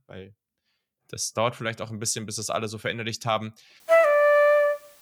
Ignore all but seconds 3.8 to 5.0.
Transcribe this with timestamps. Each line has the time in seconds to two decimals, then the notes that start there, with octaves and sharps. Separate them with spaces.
3.89 E5
4.04 D5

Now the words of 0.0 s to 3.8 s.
weil das dauert vielleicht auch ein bisschen, bis das alle so verinnerlicht haben.